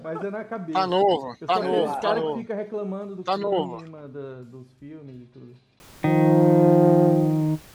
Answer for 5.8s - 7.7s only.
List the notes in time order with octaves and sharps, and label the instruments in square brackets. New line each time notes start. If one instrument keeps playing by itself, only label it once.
[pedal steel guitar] D#3 [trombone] F3